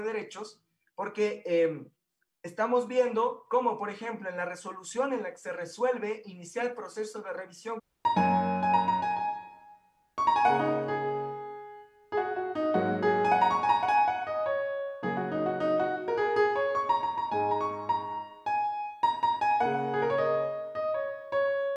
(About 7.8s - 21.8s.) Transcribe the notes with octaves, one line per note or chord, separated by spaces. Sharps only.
A#5
F#2 F#3 A#3 G#5
G#5
A#5
A#5
G#5
G#5
C#6
A#5
G#5
C#3 A#3 F#5
D#4
G#4
G#4
F#4
F#4
D#4
G#2 F#3 A#3 F#4
G#4
G#5
F#5
A#5
C#6
G#5
A#5
F#5
G#5
F#5
D#5
C#5
C#3 F#3 A#3 G#4
F#4
D#4
F#4
D#4
F#4
A#4
G#4
G#4
C#5
C#6
A#5
A#5
A#5
G#2 G#3 G#5
A#5
C#6
A#5
G#5
A#5
A#5
G#5
C#3 A#3 F#5
G#4
A#4
C#5
D#5
D#5
C#5
C#5